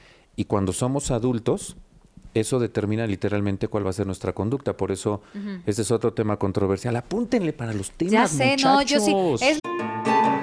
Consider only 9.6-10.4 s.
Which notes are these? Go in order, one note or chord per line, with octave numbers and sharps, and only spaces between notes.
F4
A2
A3 G4 G#4 B4 A5
G2 C#3